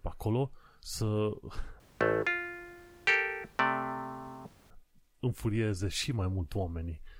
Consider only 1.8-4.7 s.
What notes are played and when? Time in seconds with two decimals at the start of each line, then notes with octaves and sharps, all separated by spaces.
2.01 A1 A3
2.27 F4
3.07 G4 A4 A#4
3.59 C3 A3 D5